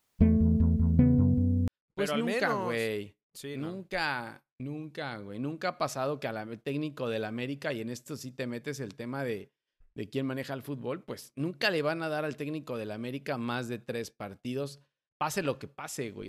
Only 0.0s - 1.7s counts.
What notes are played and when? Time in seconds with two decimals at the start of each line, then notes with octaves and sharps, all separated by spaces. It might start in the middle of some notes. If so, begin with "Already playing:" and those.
0.20 E2 A3
0.40 E2
0.60 E2
0.79 E2
0.99 C#3 B3
1.18 F#2
1.37 F#2